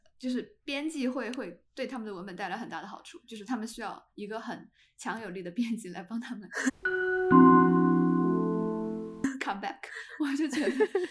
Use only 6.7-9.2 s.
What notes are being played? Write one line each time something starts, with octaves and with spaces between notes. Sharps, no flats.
F#4 F#6
F3 C4 D4 E4 C6 F#6
A3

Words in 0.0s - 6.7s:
就是编辑会会对他们的文本带来很大的好处，就是他们需要一个很强有力的编辑来帮他们